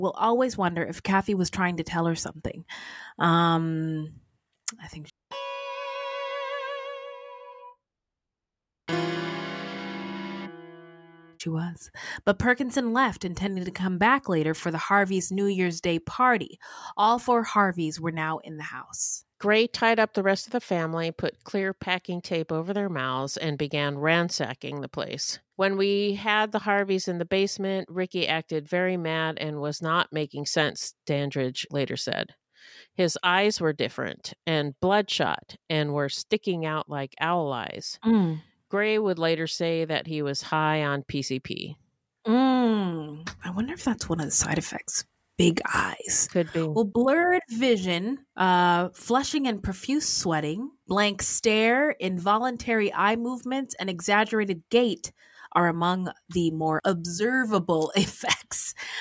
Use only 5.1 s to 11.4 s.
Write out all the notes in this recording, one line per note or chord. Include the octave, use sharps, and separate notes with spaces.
B4 C#5
E3 G3 C#4 F4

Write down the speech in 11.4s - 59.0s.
she was. But Perkinson left, intending to come back later for the Harveys' New Year's Day party. All four Harveys were now in the house. Gray tied up the rest of the family, put clear packing tape over their mouths, and began ransacking the place. When we had the Harveys in the basement, Ricky acted very mad and was not making sense, Dandridge later said. His eyes were different and bloodshot and were sticking out like owl eyes. Mm. Gray would later say that he was high on PCP. Mm. I wonder if that's one of the side effects. Big eyes. Could be. Well, blurred vision, uh, flushing and profuse sweating, blank stare, involuntary eye movements, and exaggerated gait are among the more observable effects.